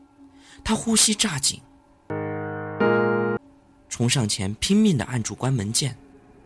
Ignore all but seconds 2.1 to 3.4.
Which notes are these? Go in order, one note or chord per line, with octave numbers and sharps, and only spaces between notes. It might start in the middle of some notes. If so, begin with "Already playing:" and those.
Already playing: G#2 D#3 G#3
A#2 G#3 A#4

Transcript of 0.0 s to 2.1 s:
他呼吸乍紧，